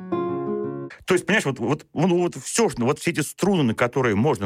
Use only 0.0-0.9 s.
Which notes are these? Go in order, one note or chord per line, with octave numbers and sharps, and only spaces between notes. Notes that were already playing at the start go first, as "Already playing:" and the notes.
Already playing: F#3
C#3 F4
C#3
G#3
C#3